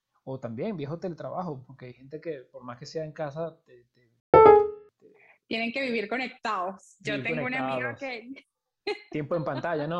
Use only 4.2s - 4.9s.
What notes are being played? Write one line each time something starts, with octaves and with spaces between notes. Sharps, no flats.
A4
G#4